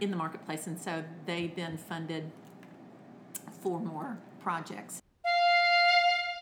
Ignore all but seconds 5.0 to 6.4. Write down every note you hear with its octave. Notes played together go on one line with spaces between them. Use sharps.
F5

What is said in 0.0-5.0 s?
in the marketplace, and so they then funded four more projects.